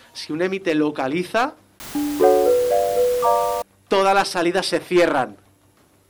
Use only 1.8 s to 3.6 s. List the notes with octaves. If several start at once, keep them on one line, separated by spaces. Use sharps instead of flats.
D4
F#4 A4 C#5 F#5
B4
D5 F5
B4
D5 F5 A#5 D6